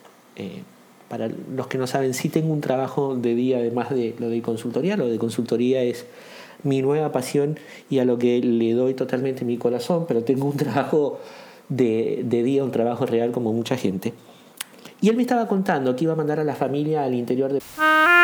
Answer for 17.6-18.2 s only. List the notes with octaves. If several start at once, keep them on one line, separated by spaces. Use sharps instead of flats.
D#4
F4